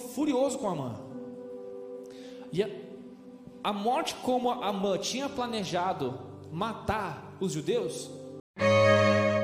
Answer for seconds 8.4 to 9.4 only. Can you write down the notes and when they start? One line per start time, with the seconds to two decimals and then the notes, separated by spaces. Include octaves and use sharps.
8.58 G#2 C#5 D#5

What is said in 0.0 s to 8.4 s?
furioso com Amã. E a, a morte, como Amã tinha planejado matar os judeus,